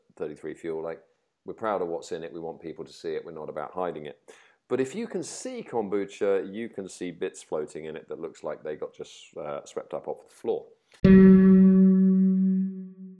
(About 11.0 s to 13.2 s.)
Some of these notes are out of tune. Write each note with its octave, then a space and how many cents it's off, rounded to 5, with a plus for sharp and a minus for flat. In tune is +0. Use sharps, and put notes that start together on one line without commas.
F#3 +40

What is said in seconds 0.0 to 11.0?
33 Fuel, like we're proud of what's in it. We want people to see it. We're not about hiding it. But if you can see kombucha, you can see bits floating in it that looks like they got just uh, swept up off the floor.